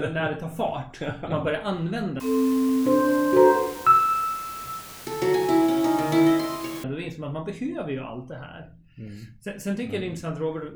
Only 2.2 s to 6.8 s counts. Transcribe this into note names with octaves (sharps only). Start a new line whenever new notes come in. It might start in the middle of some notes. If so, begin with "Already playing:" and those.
C4 A4
D4 C5 C6
F#4 A4 B4 C5 A#5
E6
A4
F#3
G#5
E4
C#4
D#4
D#3
E4
D#5
C6
C#5